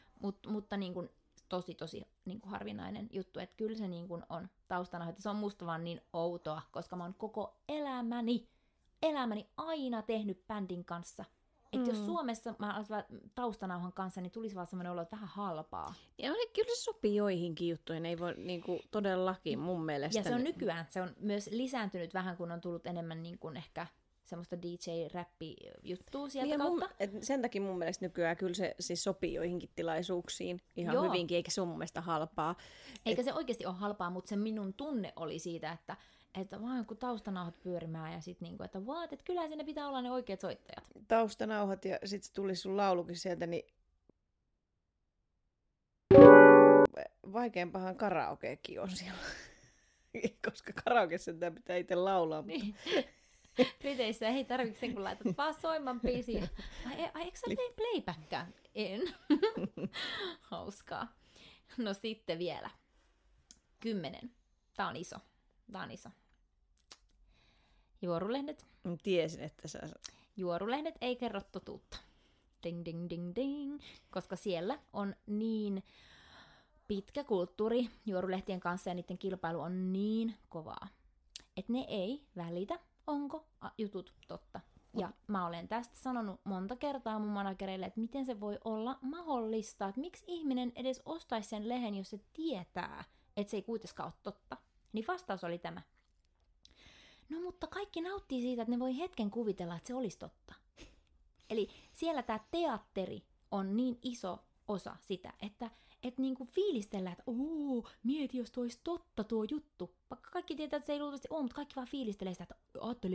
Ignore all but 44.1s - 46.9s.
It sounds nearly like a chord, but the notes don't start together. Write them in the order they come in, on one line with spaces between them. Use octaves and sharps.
G4 C#5 D4 B4 G#4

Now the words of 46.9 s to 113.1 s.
vaikeampahan karaokekin on siellä. Koska karaokeessa tämä pitää itse laulaa. Niin. Briteissä ei tarvitse sen, kun laitat vaan soiman biisiä. Ai, ai eikö sä tee playbackkää? En. Hauskaa. No sitten vielä. Kymmenen. Tää on iso. Tää on iso. Juorulehdet. Tiesin, että sä... Juorulehdet ei kerro totuutta. Ding, ding, ding, ding. Koska siellä on niin pitkä kulttuuri juorulehtien kanssa ja niiden kilpailu on niin kovaa, että ne ei välitä, onko jutut totta. Ja mä olen tästä sanonut monta kertaa mun managereille, että miten se voi olla mahdollista, että miksi ihminen edes ostaisi sen lehen, jos se tietää, että se ei kuitenkaan ole totta. Niin vastaus oli tämä. No mutta kaikki nauttii siitä, että ne voi hetken kuvitella, että se olisi totta. Eli siellä tämä teatteri on niin iso osa sitä, että et niinku fiilistellään, että oo, mieti jos toi olisi totta tuo juttu. Vaikka kaikki tietää, että se ei luultavasti ole, mutta kaikki vaan fiilistelee sitä, että ajattele,